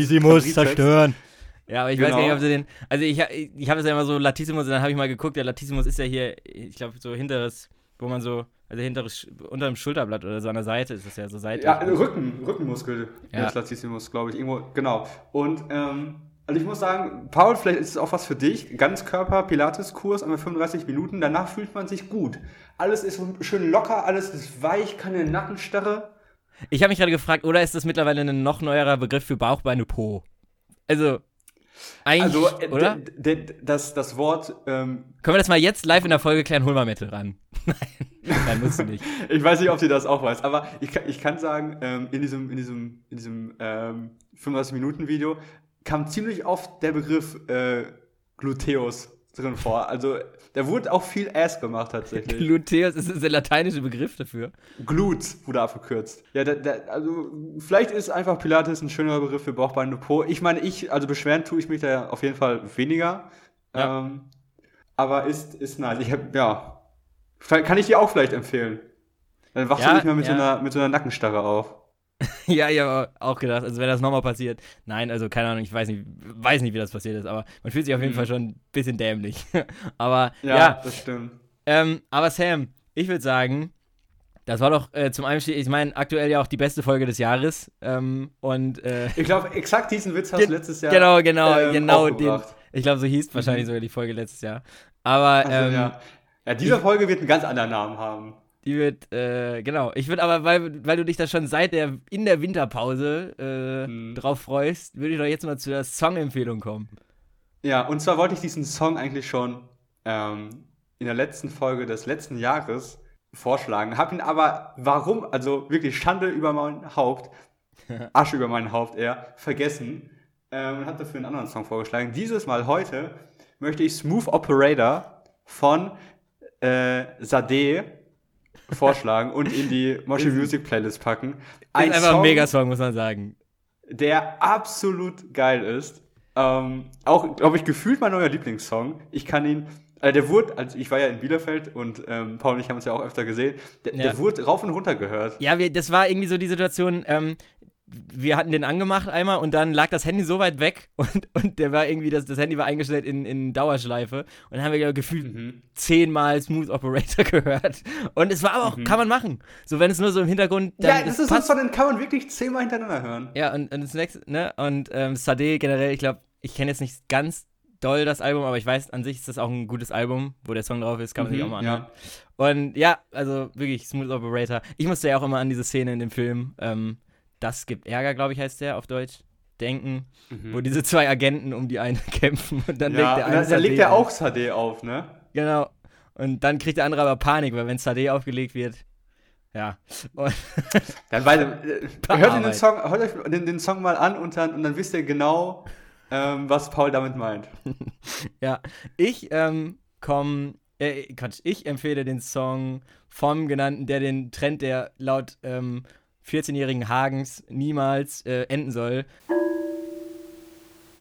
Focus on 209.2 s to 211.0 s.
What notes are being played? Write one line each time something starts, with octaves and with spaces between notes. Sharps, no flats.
E4 F4 D5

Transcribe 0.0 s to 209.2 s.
Quadrizeps. Ja, aber ich weiß Genau. gar nicht, ob sie den. Also ich, ich habe es ja immer so Latissimus, und dann habe ich mal geguckt, der Latissimus ist ja hier, ich glaube, so hinteres, wo man so, also hinteres, unter dem Schulterblatt oder so an der Seite ist es ja so seitlich. Ja, Rücken, Rückenmuskel, Ja. ja. das Latissimus, glaube ich, irgendwo, genau. Und, ähm, also ich muss sagen, Paul, vielleicht ist es auch was für dich. Ganzkörper-Pilates-Kurs, einmal 35 Minuten, danach fühlt man sich gut. Alles ist so schön locker, alles ist weich, keine Nackenstarre. Ich habe mich gerade gefragt, oder ist das mittlerweile ein noch neuerer Begriff für Bauch, Beine, Po? Also, eigentlich, Also, äh, oder? das, das Wort, ähm, Können wir das mal jetzt live in der Folge klären? Hol mal Metal ran. Nein, nein, musst du nicht. ich weiß nicht, ob sie das auch weiß, aber ich, kann- ich kann sagen, ähm, in diesem, in diesem, in diesem ähm, 35-Minuten-Video kam ziemlich oft der Begriff äh, Gluteus drin vor. Also, da wurde auch viel Ass gemacht tatsächlich. Gluteus ist der lateinische Begriff dafür. Glut wurde abgekürzt. Ja, da, da, also vielleicht ist einfach Pilates ein schönerer Begriff für Bauchbeine und Po. Ich meine, ich, also beschweren tue ich mich da auf jeden Fall weniger. Ja. Ähm, aber ist, ist nice. Ich hab, ja. Kann ich dir auch vielleicht empfehlen. Dann wachst Ja, du nicht mehr mit, ja. so einer, mit so einer Nackenstarre auf. Ja, ich habe auch gedacht, also wenn das nochmal passiert. Nein, also keine Ahnung, ich weiß nicht, weiß nicht, wie das passiert ist, aber man fühlt sich auf jeden Mhm. Fall schon ein bisschen dämlich. aber Ja, ja, das stimmt. ähm, aber Sam, ich würde sagen, das war doch äh, zum Einstieg, ich meine, aktuell ja auch die beste Folge des Jahres. Ähm, und äh, Ich glaube, exakt diesen Witz hast du letztes Jahr. genau, genau, ähm, genau den. Ich glaube, so hieß wahrscheinlich sogar die Folge letztes Jahr. Aber Also, ähm, ja. ja, diese Folge wird einen ganz anderen Namen haben. Die wird, äh, genau. Ich würde aber, weil, weil du dich da schon seit der, in der Winterpause äh, Mhm. drauf freust, würde ich doch jetzt mal zu der Song-Empfehlung kommen. Ja, und zwar wollte ich diesen Song eigentlich schon ähm, in der letzten Folge des letzten Jahres vorschlagen, hab ihn aber, warum, also wirklich Schande über mein Haupt, Asche über mein Haupt eher, vergessen ähm, und habe dafür einen anderen Song vorgeschlagen. Dieses Mal heute möchte ich Smooth Operator von äh, Sade vorschlagen und in die Moshi Music Playlist packen. Ein ist einfach ein Megasong, muss man sagen. der absolut geil ist. Ähm, auch, glaube ich, gefühlt mein neuer Lieblingssong. Ich kann ihn, also der wurde, also ich war ja in Bielefeld und ähm, Paul und ich haben uns ja auch öfter gesehen, der, Ja. der wurde rauf und runter gehört. Ja, wir, das war irgendwie so die Situation, ähm, wir hatten den angemacht einmal und dann lag das Handy so weit weg und, und der war irgendwie, das, das Handy war eingestellt in, in Dauerschleife und dann haben wir glaub gefühlt Mhm. zehnmal Smooth Operator gehört. Und es war aber auch, kann man machen. So, wenn es nur so im Hintergrund dann ja, das ist so, passt. so, den kann man wirklich zehnmal hintereinander hören. Ja, und, und das nächste, ne? Und ähm, Sade generell, ich glaube, ich kenne jetzt nicht ganz doll das Album, aber ich weiß, an sich ist das auch ein gutes Album, wo der Song drauf ist, kann man sich Mhm, auch mal anhören. Und ja, also wirklich Smooth Operator. Ich musste ja auch immer an diese Szene in dem Film, ähm, Das gibt Ärger, glaube ich, heißt der auf Deutsch, denken, wo diese zwei Agenten um die eine kämpfen und dann Mhm. Ja, legt der eine dann, dann legt er auf. auch Sade auf, ne? Genau. Und dann kriegt der andere aber Panik, weil wenn Sade aufgelegt wird, ja. Und, Dann Per hört, den. Song, hört euch den, den Song mal an und dann, und dann wisst ihr genau, ähm, was Paul damit meint. Ja, ich ähm, komme, äh, Quatsch, ich empfehle den Song vom genannten, der den Trend, der laut ähm, 14-jährigen Hagens niemals äh, enden soll,